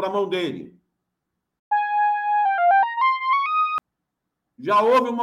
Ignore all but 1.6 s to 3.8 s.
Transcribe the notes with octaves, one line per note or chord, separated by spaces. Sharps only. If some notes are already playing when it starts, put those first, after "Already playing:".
G#5
G5
F5
G5
A#5
A#5
C6
C6
C#6
D#6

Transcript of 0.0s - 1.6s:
para a mão dele.